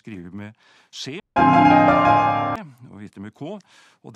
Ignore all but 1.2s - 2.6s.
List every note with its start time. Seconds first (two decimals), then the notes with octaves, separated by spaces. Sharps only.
1.36 D3 F3 C4 F5 G#5
1.53 F5 G#5
1.65 G#5
1.70 D#5 G5
1.88 D5 F5
2.05 F5 G#5